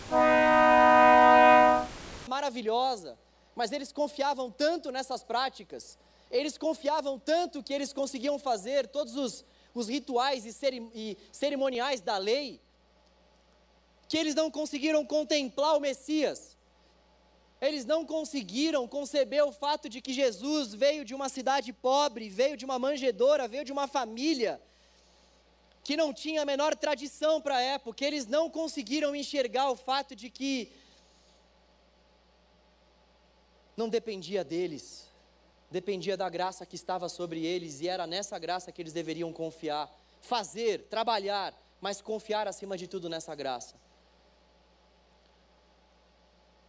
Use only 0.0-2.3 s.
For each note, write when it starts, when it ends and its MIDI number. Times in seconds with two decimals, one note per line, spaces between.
0.12 1.83 59
0.12 1.83 63